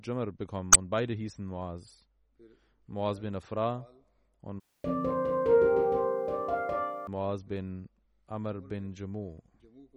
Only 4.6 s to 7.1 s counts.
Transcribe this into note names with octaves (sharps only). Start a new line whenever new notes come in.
D3 F3 C4 D5
C5
C5
A#4
G4
G4
C5
D5
F5
D5